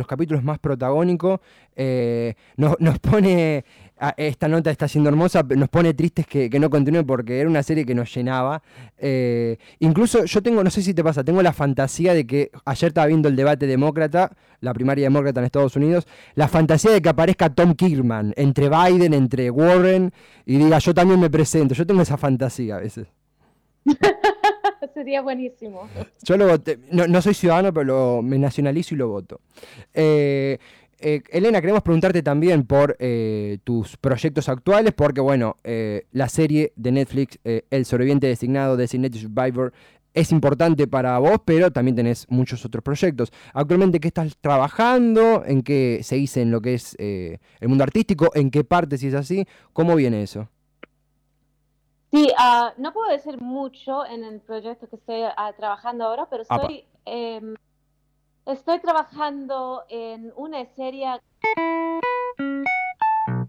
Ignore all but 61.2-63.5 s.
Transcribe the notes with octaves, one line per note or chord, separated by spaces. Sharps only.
A4
E4
B4
C#4
F#5
A5
B1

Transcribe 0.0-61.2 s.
los capítulos más protagónico. Eh, nos, nos, pone. esta nota está siendo hermosa, nos pone tristes que, que, no continúe porque era una serie que nos llenaba. Eh, incluso yo tengo, no sé si te pasa, tengo la fantasía de que ayer estaba viendo el debate demócrata, la primaria demócrata en Estados Unidos, la fantasía de que aparezca Tom Kirkman entre Biden, entre Warren y diga yo también me presento. Yo tengo esa fantasía a veces. Sería buenísimo. Yo lo voté. No, soy ciudadano, pero me nacionalizo y lo voto. Eh, eh, Elena, queremos preguntarte también por eh, tus proyectos actuales, porque bueno, la serie de Netflix, El sobreviviente designado, Designated Survivor, es importante para vos, pero también tenés muchos otros proyectos. Actualmente, ¿qué estás trabajando? ¿En qué se dice en lo que es el mundo artístico? ¿En qué parte, si es así? ¿Cómo viene eso? Sí, uh, no puedo decir mucho en el proyecto que estoy uh, trabajando ahora, pero estoy, eh, estoy trabajando en una serie